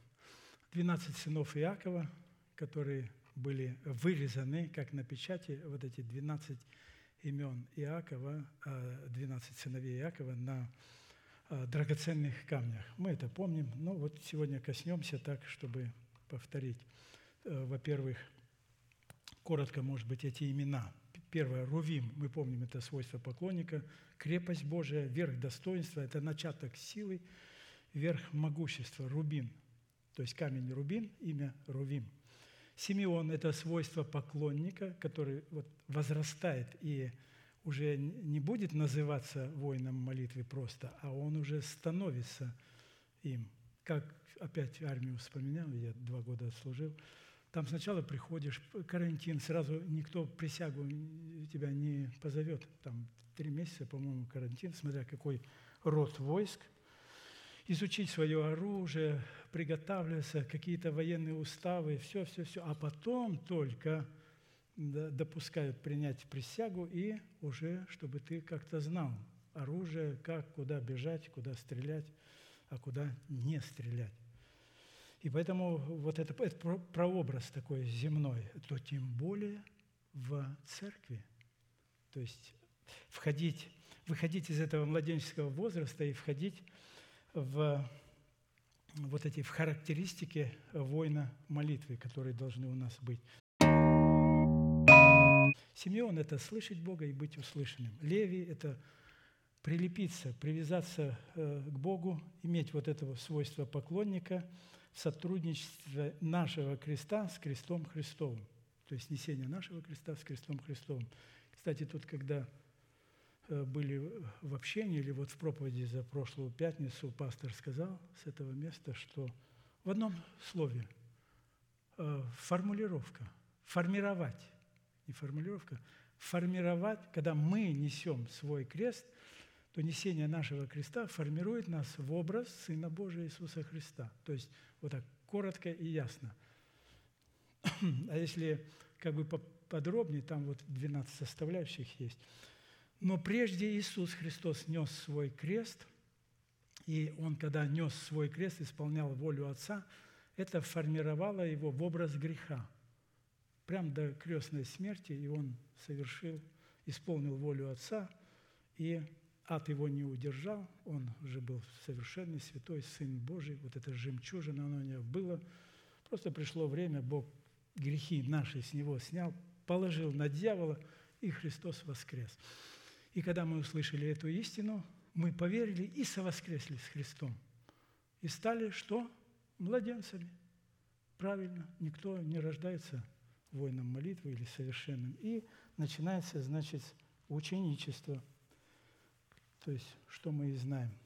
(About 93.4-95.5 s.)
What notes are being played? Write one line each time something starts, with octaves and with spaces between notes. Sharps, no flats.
D#2 D#4
C#3 D#5 F5 B5 D#7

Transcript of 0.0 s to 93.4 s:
12 э, сынов Иакова, которые были вырезаны, как на печати, вот эти 12 имен Иакова, 12 э, сыновей Иакова на э, драгоценных камнях. Мы это помним, но вот сегодня коснемся так, чтобы повторить. Во-первых, коротко, может быть, эти имена– Первое, рувим, мы помним, это свойство поклонника, крепость Божия, верх достоинства, это начаток силы, верх могущества, рубин, то есть камень рубин, имя рувим. Симеон– это свойство поклонника, который вот возрастает и уже не будет называться воином молитвы просто, а он уже становится им. Как опять армию вспоминал, я два года служил– там сначала приходишь, карантин, сразу никто присягу тебя не позовет. Там три месяца, по-моему, карантин, смотря какой род войск. Изучить свое оружие, приготавливаться, какие-то военные уставы, все, все, все. А потом только допускают принять присягу и уже, чтобы ты как-то знал оружие, как, куда бежать, куда стрелять, а куда не стрелять. И поэтому вот это, это прообраз такой земной, то тем более в церкви. То есть входить, выходить из этого младенческого возраста и входить в вот эти в характеристики воина молитвы, которые должны у нас быть.